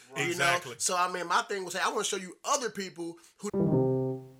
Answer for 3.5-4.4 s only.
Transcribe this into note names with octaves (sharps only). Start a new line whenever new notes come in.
G3
E3
D#3
C3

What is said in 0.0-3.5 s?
You Exactly. know. So I mean, my thing was, hey, I want to show you other people who